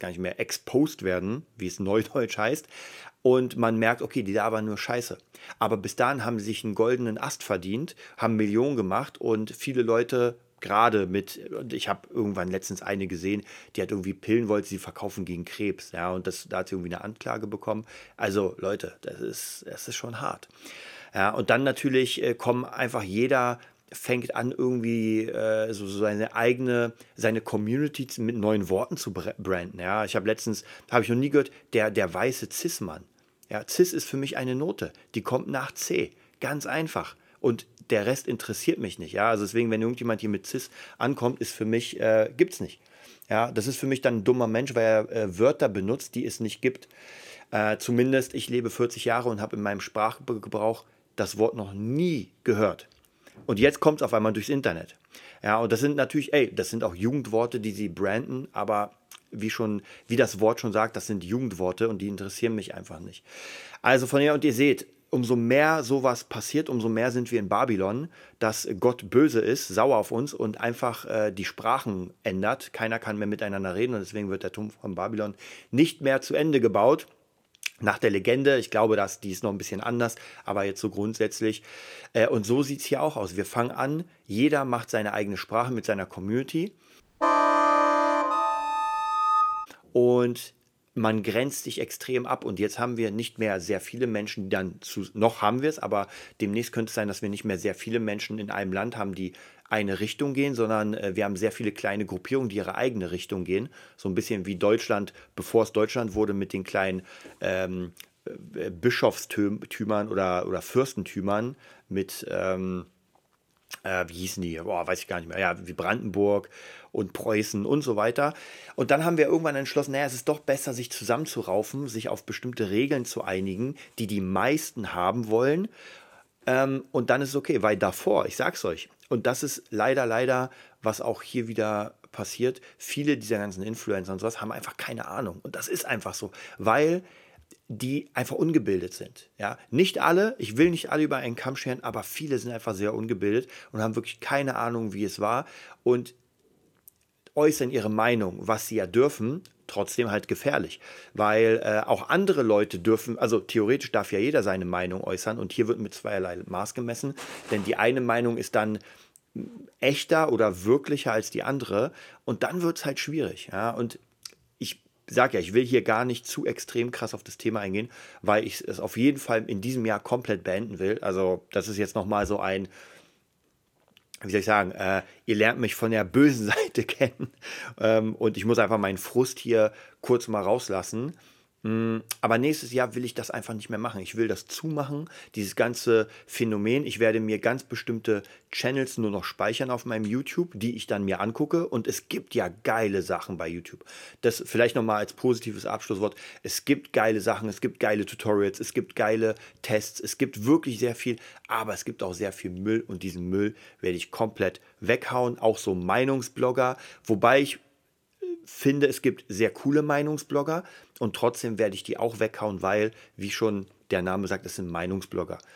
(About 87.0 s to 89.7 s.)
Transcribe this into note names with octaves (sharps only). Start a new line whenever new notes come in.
D4 E4 C5 D5 D#5
A5 D#6